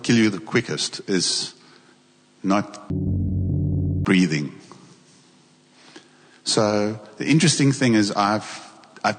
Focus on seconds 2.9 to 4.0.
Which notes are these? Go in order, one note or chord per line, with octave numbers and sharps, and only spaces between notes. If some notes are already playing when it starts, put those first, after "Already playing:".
Already playing: F#2 D3
F#1
F#1
D3
F#2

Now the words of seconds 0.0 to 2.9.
kill you the quickest is not